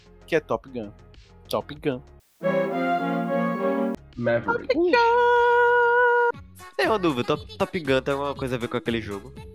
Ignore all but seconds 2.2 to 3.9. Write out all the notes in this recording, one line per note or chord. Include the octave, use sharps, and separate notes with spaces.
E3 G3 C4 C#5
F3 C4 F5
F3 A#3 C#4
F3 A#3 C#4 C#5
G3 A#3 C#4